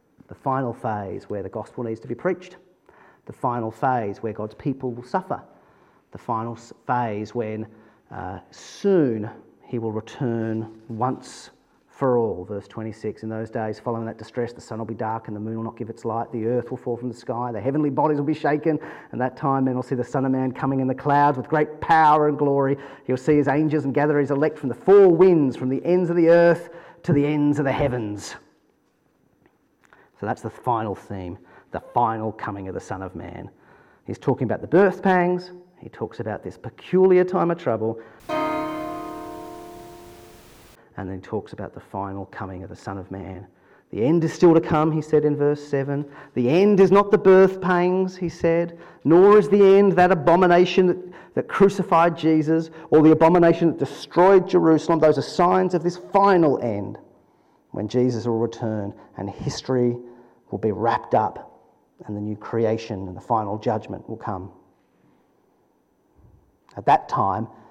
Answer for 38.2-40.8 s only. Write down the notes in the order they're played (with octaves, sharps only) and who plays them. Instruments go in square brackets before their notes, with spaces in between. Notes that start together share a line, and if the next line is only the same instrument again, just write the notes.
[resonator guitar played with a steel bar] F#2 A#2 D3 B3 D#4 F4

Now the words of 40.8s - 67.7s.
and then he talks about the final coming of the Son of Man The end is still to come, he said in verse 7. The end is not the birth pangs, he said, nor is the end that abomination that, that, crucified Jesus or the abomination that destroyed Jerusalem. Those are signs of this final end when Jesus will return and history will be wrapped up and the new creation and the final judgment will come. At that time,